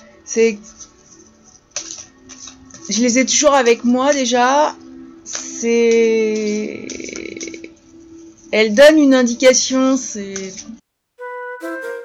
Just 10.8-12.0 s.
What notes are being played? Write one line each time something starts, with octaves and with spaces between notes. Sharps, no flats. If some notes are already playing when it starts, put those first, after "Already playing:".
B4
E4 C5
A#4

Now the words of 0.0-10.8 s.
C'est... Je les ai toujours avec moi déjà. C'est... Elles donnent une indication, c'est